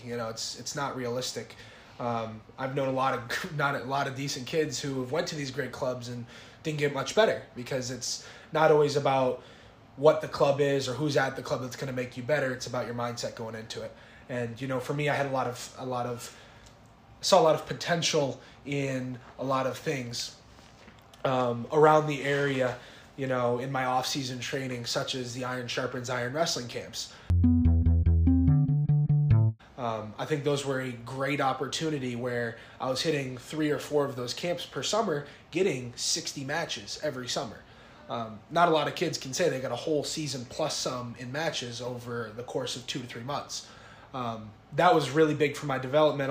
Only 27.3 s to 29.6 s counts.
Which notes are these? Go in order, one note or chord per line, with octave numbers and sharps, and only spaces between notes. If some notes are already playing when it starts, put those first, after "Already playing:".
Already playing: F2
B3
E2
E2
E2
C4
D3
D3
D3
D3
A2